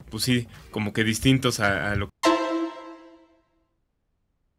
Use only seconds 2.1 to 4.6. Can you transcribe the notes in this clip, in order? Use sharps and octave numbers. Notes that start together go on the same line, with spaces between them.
E4 C5 E5 A5 A#5 C6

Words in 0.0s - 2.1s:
pues sí, como que distintos a, a, lo